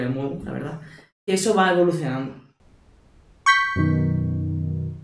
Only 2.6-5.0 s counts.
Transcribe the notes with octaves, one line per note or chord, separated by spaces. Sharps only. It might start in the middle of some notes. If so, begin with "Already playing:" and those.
C#6 G6 B6
F#2 B2 D#3